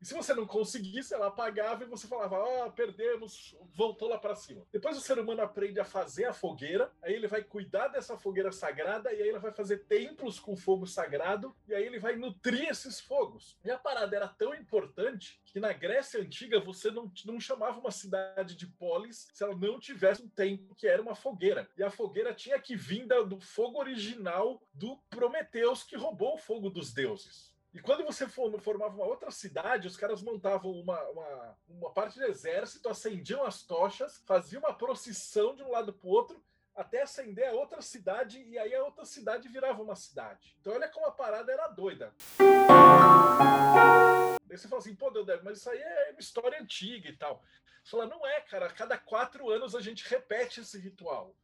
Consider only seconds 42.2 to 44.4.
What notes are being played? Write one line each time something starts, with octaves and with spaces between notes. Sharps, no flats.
G4
D3 F3 F#4 D5 C#6
C#6 E6
C#3 G#5
F#4 A#4